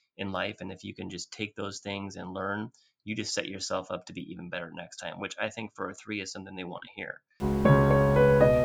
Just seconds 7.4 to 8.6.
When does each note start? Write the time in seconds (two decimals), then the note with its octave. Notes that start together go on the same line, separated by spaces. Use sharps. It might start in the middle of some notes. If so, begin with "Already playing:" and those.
Already playing: C#2 C#3 F#4
7.65 C#2 C#5
7.69 C#3
7.91 C#5
8.16 B4
8.41 B2 D#5